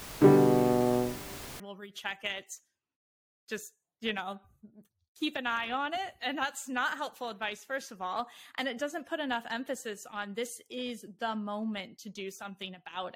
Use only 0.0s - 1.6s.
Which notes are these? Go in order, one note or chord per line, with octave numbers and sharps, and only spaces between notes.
B2 D3 G3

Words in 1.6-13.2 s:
We'll recheck it. Just you know keep an eye on it. And that's not helpful advice, first of all. And it doesn't put enough emphasis on this is the moment to do something about